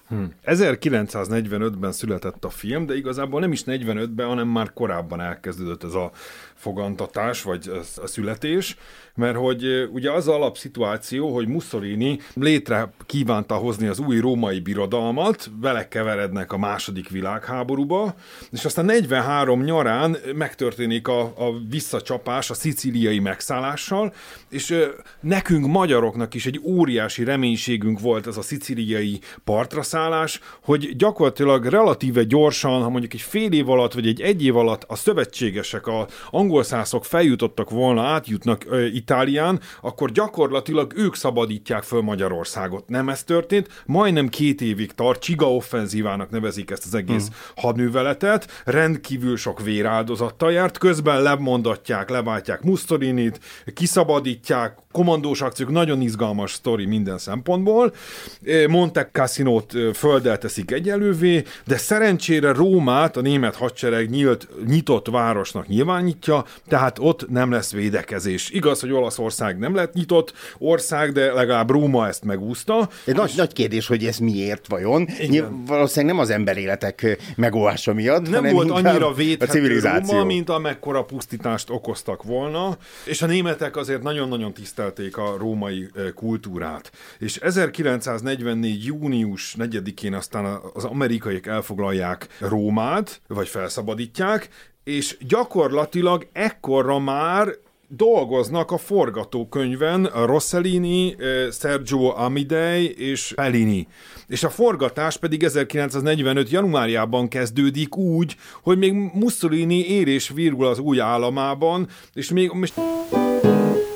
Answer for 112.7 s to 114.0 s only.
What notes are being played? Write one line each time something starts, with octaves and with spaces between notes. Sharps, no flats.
E4
B3 D4 G4 B4
D3 D#3 G#3 B3 F4 G#4
G#4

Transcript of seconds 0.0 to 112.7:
Hmm. 1945-ben született a film, de igazából nem is 45-ben, hanem már korábban elkezdődött ez a fogantatás, vagy a születés, mert hogy ugye az alapszituáció, hogy Mussolini létre kívánta hozni az új római birodalmat, vele keverednek a második világháborúba, és aztán 43 nyarán megtörténik a, a visszacsapás a szicíliai megszállással, és nekünk magyaroknak is egy óriási reménységünk volt ez a szicíliai partra szállás, hogy gyakorlatilag relatíve gyorsan, ha mondjuk egy fél év alatt, vagy egy egy év alatt a szövetségesek, a angol szászok feljutottak volna, átjutnak Itálián, akkor gyakorlatilag ők szabadítják föl Magyarországot. Nem ez történt, majdnem két évig tart, Csiga offenzívának nevezik ezt az egész uh-huh. hadműveletet, rendkívül sok véráldozattal járt, közben lemondatják, leváltják Mussolinit, kiszabadítják, komandós akciók, nagyon izgalmas sztori minden szempontból. Monte Cassinót földdel teszik egyelővé, de szerencsére Rómát a német hadsereg nyílt, nyitott városnak nyilvánítja, tehát ott nem lesz védekezés. Igaz, hogy Olaszország nem lett nyitott ország, de legalább Róma ezt megúszta. Egy nagy, nagy kérdés, hogy ez miért vajon. Igen. Valószínűleg nem az emberéletek megóvása miatt, Nem volt annyira védhető Róma, mint amekkora pusztítást okoztak volna, és a németek azért nagyon-nagyon tisztelték a római kultúrát. És 1944. június 4-én aztán az amerikaiak elfoglalják Rómát, vagy felszabadítják, és gyakorlatilag ekkorra már dolgoznak a forgatókönyven Rossellini, Sergio Amidei és Fellini. És a forgatás pedig 1945. januárjában kezdődik úgy, hogy még Mussolini ér és virgul az új államában, és még, még